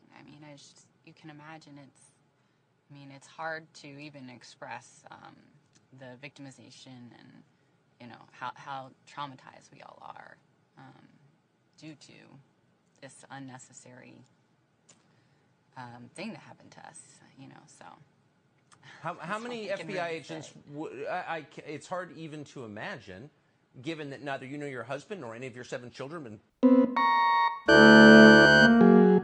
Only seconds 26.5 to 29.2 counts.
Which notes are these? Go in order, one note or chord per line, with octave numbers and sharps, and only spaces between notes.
B3 C4
A#5 C#6
D2 A3 E4 A4 D5 F#6 G6
A#3
F#3 G#4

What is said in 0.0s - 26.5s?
I mean, as you can imagine, it's. I mean, it's hard to even express um, the victimization and you know how how traumatized we all are um, due to this unnecessary um, thing that happened to us. You know, so. How, how many FBI agents? I, I, it's hard even to imagine given that neither you nor your husband nor any of your seven children have been